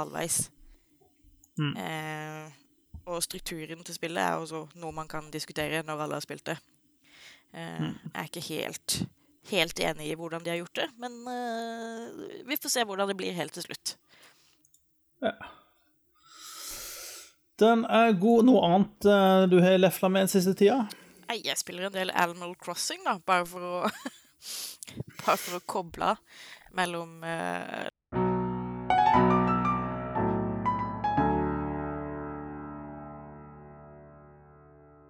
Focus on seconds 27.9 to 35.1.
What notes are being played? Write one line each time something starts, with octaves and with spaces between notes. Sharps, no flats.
B1 B2 F#3
F#5
G#5
A5
B1 B2 F#3 B5
D6
E6
D6
B1 A2 F#3 A5
B5
B5
G#5
D2 D3 F#3 G#5